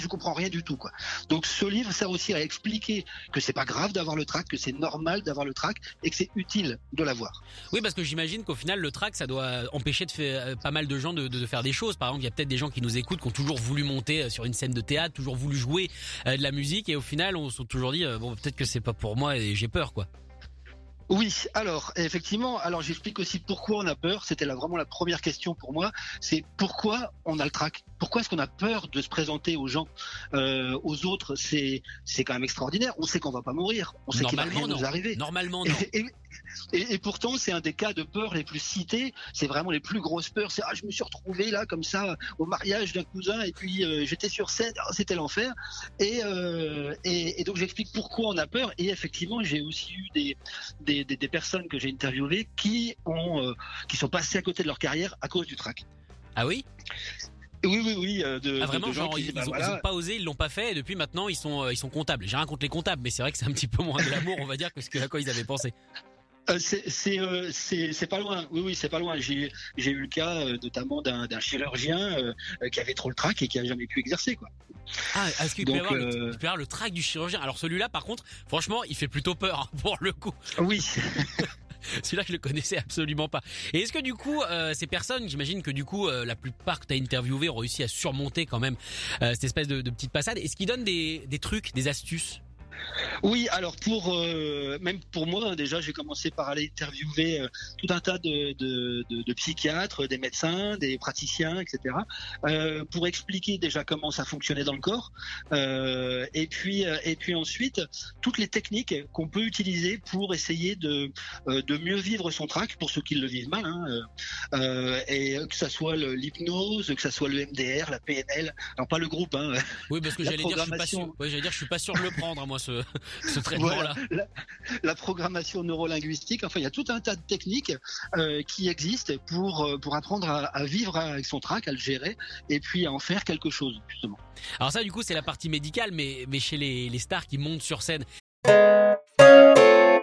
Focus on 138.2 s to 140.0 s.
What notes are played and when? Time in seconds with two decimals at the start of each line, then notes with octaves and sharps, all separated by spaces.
138.45 G#3 B3
139.19 C#4 C#5 D#5 F5
139.56 A3 C4 F4 C#5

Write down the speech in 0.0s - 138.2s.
Je comprends rien du tout quoi. Donc ce livre sert aussi à expliquer que c'est pas grave d'avoir le track que c'est normal d'avoir le track et que c'est utile de l'avoir. Oui, parce que j'imagine qu'au final, le track, ça doit empêcher de faire euh, pas mal de gens de, de, faire des choses. Par exemple, il y a peut-être des gens qui nous écoutent, qui ont toujours voulu monter euh, sur une scène de théâtre, toujours voulu jouer euh, de la musique, et au final, on s'est toujours dit, bon, peut-être que c'est pas pour moi, et j'ai peur, quoi. Oui, alors effectivement, alors j'explique aussi pourquoi on a peur. C'était vraiment la première question pour moi. C'est pourquoi on a le trac? Pourquoi est-ce qu'on a peur de se présenter aux gens, euh, aux autres? C'est c'est quand même extraordinaire. On sait qu'on va pas mourir. On sait qu'il va rien nous arriver. Normalement, non. Et, et- et pourtant, c'est un des cas de peur les plus cités. C'est vraiment les plus grosses peurs. C'est ah, je me suis retrouvé là comme ça au mariage d'un cousin et puis euh, j'étais sur scène. Ah, c'était l'enfer. Et, euh, et, et donc j'explique pourquoi on a peur. Et effectivement, j'ai aussi eu des des, des, des personnes que j'ai interviewées qui ont euh, qui sont passées à côté de leur carrière à cause du trac. Ah oui? Oui, oui, oui. euh, De, Ah vraiment, de gens genre, qui ils, bah, ont, voilà. ils ont pas osé, ils l'ont pas fait, et depuis maintenant, ils sont, euh, ils sont comptables. J'ai rien contre les comptables, mais c'est vrai que c'est un petit peu moins de l'amour, on va dire, que ce que à quoi ils avaient pensé. Euh, c'est euh, c'est pas loin. Oui oui c'est pas loin. J'ai j'ai eu le cas euh, notamment d'un chirurgien qui avait trop le trac et qui a jamais pu exercer quoi. Ah, est-ce qu'il peut y avoir, le, peut avoir le trac du chirurgien? Alors celui-là, par contre, franchement, il fait plutôt peur, hein, pour le coup. Oui. Celui-là, je le connaissais absolument pas. Et est-ce que du coup, euh, ces personnes, j'imagine que du coup, euh, la plupart que tu as interviewé ont réussi à surmonter quand même euh, cette espèce de, petite passade. Est-ce qu'ils donnent des trucs, des astuces? Oui, alors pour euh, même pour moi hein, déjà, j'ai commencé par aller interviewer euh, tout un tas de, de, de, de psychiatres, des médecins, des praticiens, etc. euh, pour expliquer déjà comment ça fonctionnait dans le corps, et puis et puis ensuite toutes les techniques qu'on peut utiliser pour essayer de de mieux vivre son trac pour ceux qui le vivent mal, hein, et que ça soit l'hypnose, que ça soit le MDR, la PNL, alors pas le groupe, hein, Oui, parce que La j'allais dire, je suis pas programmation. sûr. Ouais, j'allais dire, je suis pas sûr de le prendre, hein, moi, ce, ce traitement-là. Voilà, la, la programmation neurolinguistique. Enfin, il y a tout un tas de techniques euh, qui existent pour euh, pour apprendre à, à vivre avec son trac, à le gérer, et puis à en faire quelque chose justement. Alors ça, du coup, c'est la partie médicale, mais mais chez les, les stars qui montent sur scène,